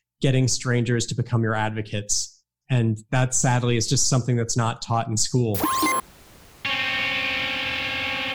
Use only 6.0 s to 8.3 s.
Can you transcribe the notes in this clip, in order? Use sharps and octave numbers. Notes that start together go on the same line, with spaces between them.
C4 C#4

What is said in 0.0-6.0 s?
getting strangers to become your advocates. And that sadly is just something that's not taught in school.